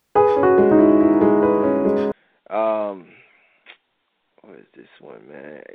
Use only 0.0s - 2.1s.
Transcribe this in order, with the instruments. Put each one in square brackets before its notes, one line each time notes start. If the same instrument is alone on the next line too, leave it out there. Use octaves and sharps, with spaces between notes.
[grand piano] G#4 [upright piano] B4
[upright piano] C#4
[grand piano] F#4
[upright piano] G#3
[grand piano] D#4
[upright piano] E4
E4
G#3
B4
C#4
G#3